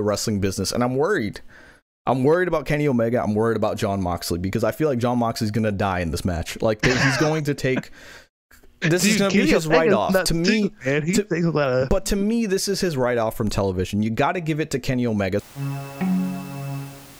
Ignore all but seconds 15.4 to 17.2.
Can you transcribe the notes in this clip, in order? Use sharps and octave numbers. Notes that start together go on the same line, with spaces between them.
C#3 E7
F#3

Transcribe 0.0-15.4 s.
wrestling business, and I'm worried. I'm worried about Kenny Omega. I'm worried about Jon Moxley because I feel like Jon Moxley's gonna die in this match. Like he's going to take. This is gonna be his write off. To me, man. he to- takes a lot of. but to me, this is his write off from television. You got to give it to Kenny Omega.